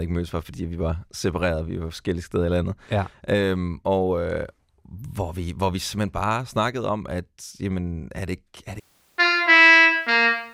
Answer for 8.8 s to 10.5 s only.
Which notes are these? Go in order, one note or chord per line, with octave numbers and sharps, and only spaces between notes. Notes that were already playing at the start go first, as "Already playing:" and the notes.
F4
E4
A#3